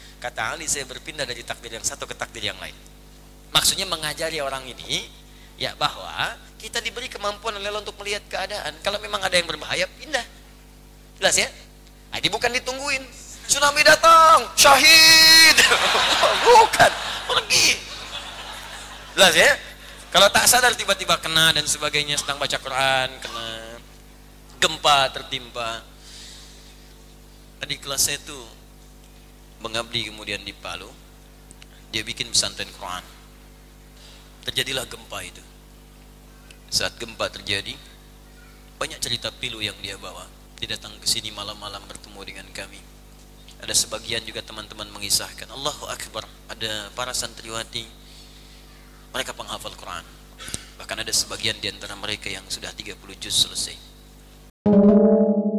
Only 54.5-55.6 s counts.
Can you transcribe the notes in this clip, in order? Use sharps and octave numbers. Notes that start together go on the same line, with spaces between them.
G#3
G3
G#3
A3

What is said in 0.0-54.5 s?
Kata Ali, saya berpindah dari takdir yang satu ke takdir yang lain. Maksudnya mengajari orang ini, ya bahwa kita diberi kemampuan oleh Allah untuk melihat keadaan. Kalau memang ada yang berbahaya, pindah. Jelas ya? Nah, ini bukan ditungguin. Tsunami datang, syahid. bukan, pergi. Jelas ya? Kalau tak sadar tiba-tiba kena dan sebagainya sedang baca Quran, kena gempa tertimpa. Tadi kelas saya tuh mengabdi kemudian di Palu dia bikin pesantren Quran. Terjadilah gempa itu. Saat gempa terjadi banyak cerita pilu yang dia bawa. Dia datang ke sini malam-malam bertemu dengan kami. Ada sebagian juga teman-teman mengisahkan Allahu Akbar ada para santriwati mereka penghafal Quran. Bahkan ada sebagian di antara mereka yang sudah 30 juz selesai.